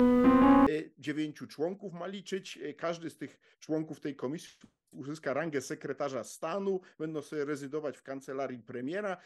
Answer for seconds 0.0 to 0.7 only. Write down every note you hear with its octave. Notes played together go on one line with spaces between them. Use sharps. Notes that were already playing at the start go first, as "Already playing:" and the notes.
Already playing: B3
C4
C#4